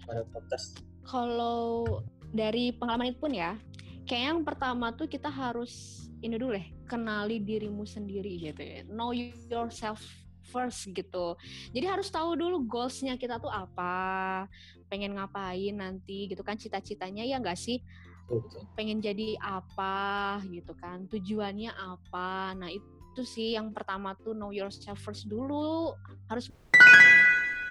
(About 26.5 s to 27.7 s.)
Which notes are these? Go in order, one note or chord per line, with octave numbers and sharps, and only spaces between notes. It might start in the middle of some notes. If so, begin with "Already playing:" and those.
B6
F#6
D#7
G#6
B6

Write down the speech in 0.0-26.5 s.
para voters? Kalau dari pengalaman itu pun ya, kayak yang pertama tuh kita harus ini dulu deh, kenali dirimu sendiri gitu ya. Know yourself first gitu. Jadi harus tahu dulu goalsnya kita tuh apa, pengen ngapain nanti gitu kan cita-citanya ya nggak sih? Betul. pengen jadi apa gitu kan tujuannya apa nah itu sih yang pertama tuh know yourself first dulu harus